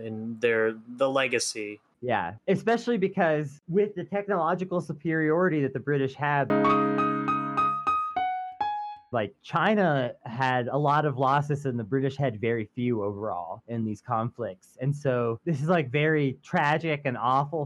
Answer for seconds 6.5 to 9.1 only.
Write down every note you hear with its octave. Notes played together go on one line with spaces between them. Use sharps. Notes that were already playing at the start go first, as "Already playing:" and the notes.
Already playing: C#3 G#3 D#4
C#6
D#6
D#6
D#6
D#6
D#6
F#5
G#5